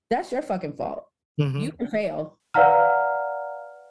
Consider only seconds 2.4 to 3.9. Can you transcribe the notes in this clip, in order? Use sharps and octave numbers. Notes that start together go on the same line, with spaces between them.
B4 D5 F5 F#5 A#5 F6